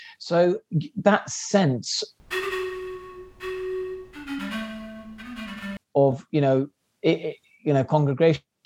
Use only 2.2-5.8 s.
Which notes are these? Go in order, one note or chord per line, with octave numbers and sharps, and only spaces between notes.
F#4
G4
F#4
F#4
D4
C#4
G3
A3
A3
B3
A3
G3
A3
G3